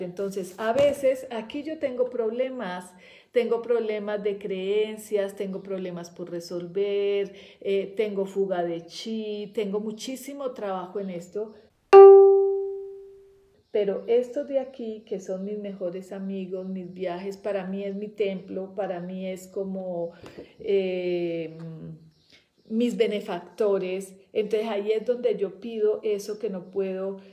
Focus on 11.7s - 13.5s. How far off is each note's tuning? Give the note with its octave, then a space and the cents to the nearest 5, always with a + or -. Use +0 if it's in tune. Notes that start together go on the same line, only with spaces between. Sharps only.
G4 +0 G5 +0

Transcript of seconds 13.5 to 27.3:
pero estos de aquí, que son mis mejores amigos, mis viajes, para mí es mi templo, para mí es como eh, mis benefactores. Entonces ahí es donde yo pido eso que no puedo